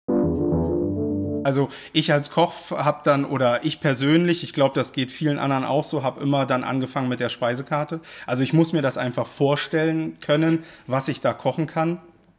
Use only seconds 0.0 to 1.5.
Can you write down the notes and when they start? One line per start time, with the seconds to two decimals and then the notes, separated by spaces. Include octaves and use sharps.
0.08 G3 B3 D4 F4
0.23 E2
0.37 D3 F3
0.52 E2
0.66 D3 F3
0.81 G2
0.96 D3 A3
1.10 G2
1.24 D3 A3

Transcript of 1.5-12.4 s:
Also ich als Koch habe dann, oder ich persönlich, ich glaube, das geht vielen anderen auch so, habe immer dann angefangen mit der Speisekarte. Also ich muss mir das einfach vorstellen können, was ich da kochen kann.